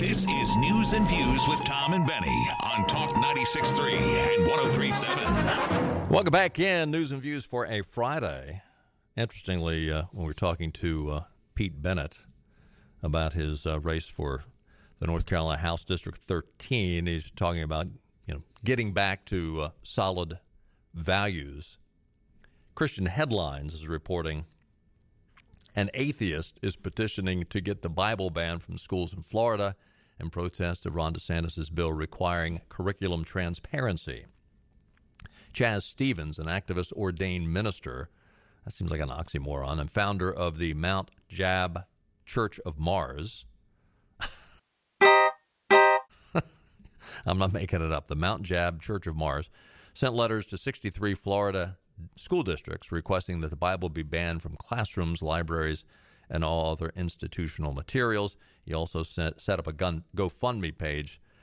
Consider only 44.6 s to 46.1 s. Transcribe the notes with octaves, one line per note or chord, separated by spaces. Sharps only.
G4 C5 D#5 A#5
G4 C5 D#5 A#5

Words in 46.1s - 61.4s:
I'm not making it up. The Mount Jab Church of Mars sent letters to 63 Florida school districts requesting that the Bible be banned from classrooms, libraries, and all other institutional materials. He also set, set up a gun, GoFundMe page